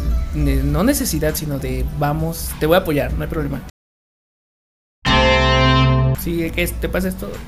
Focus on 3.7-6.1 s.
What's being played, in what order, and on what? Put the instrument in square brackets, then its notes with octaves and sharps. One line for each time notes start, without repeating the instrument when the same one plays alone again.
[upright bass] C2 A#3 [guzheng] C3 A3 [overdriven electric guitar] C4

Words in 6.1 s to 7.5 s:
Si que te pasa esto,